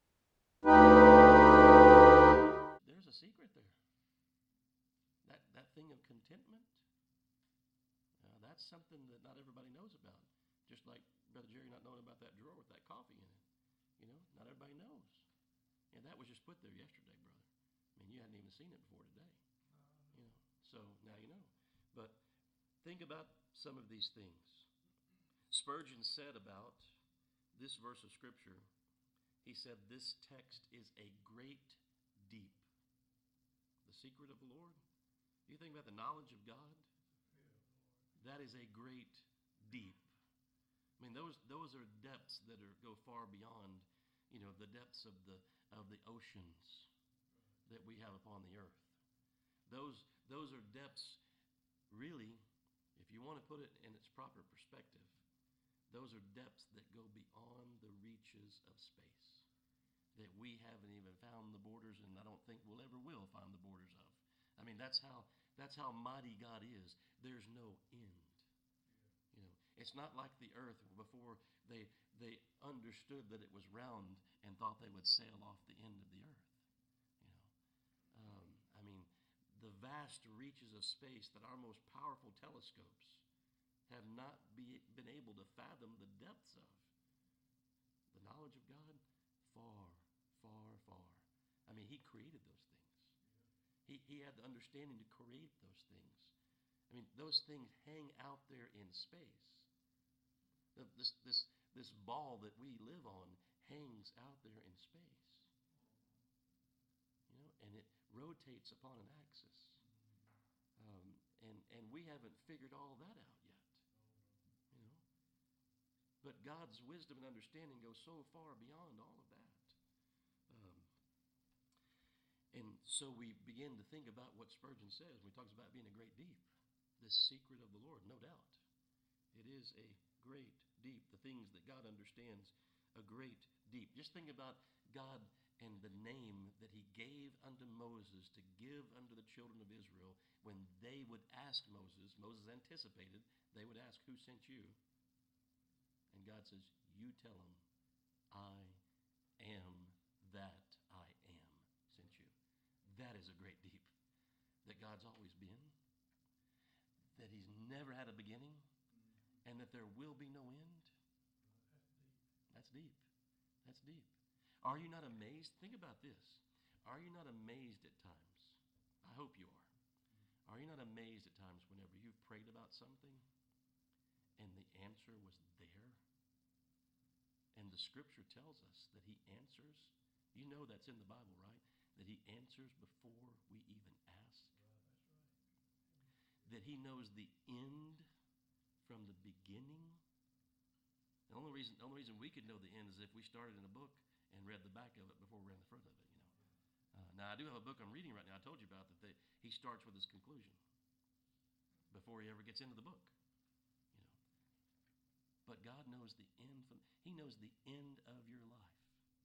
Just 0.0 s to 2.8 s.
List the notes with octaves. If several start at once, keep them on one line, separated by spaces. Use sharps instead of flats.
D2 D#4 G4 B4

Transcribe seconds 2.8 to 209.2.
there's a secret there. That that thing of contentment. Uh, that's something that not everybody knows about. Just like Brother Jerry not knowing about that drawer with that coffee in it. You know, not everybody knows. And that was just put there yesterday, brother. I mean, you hadn't even seen it before today. You know, so now you know. But think about some of these things. Spurgeon said about this verse of Scripture, he said, This text is a great deep. The secret of the Lord. You think about the knowledge of God? That is a great deep. I mean, those those are depths that are go far beyond, you know, the depths of the of the oceans that we have upon the earth. Those those are depths, really, if you want to put it in its proper perspective, those are depths that go beyond the reaches of space that we haven't even found the borders, and I don't think we'll ever will find the borders of. I mean, that's how that's how mighty God is. There's no end. You know, it's not like the earth before they they understood that it was round and thought they would sail off the end of the earth. You know, um, I mean, the vast reaches of space that our most powerful telescopes have not be, been able to fathom the depths of. The knowledge of God, far, far, far. I mean, He created those things. He, he had the understanding to create those things. I mean, those things hang out there in space. This, this, this ball that we live on hangs out there in space. You know, and it rotates upon an axis. Um, and, and we haven't figured all that out yet. You know. But God's wisdom and understanding goes so far beyond all of that. Um, and so we begin to think about what Spurgeon says when he talks about being a great deep. The secret of the Lord, no doubt. It is a great deep. The things that God understands, a great deep. Just think about God and the name that he gave unto Moses to give unto the children of Israel when they would ask Moses, Moses anticipated, they would ask, Who sent you? And God says, You tell them, I am that I am sent you. That is a great deep. That God's always been, that he's never had a beginning, and that there will be no end. That's deep. That's deep. Are you not amazed? Think about this. Are you not amazed at times? I hope you are. Are you not amazed at times whenever you've prayed about something and the answer was there? And the scripture tells us that he answers. You know that's in the Bible, right? That he answers before we even ask. That he knows the end from the beginning. The only reason, the only reason we could know the end is if we started in a book and read the back of it before we read the front of it. You know. Uh, now I do have a book I'm reading right now. I told you about that. They, he starts with his conclusion before he ever gets into the book. You know. But God knows the end. From, he knows the end of your life.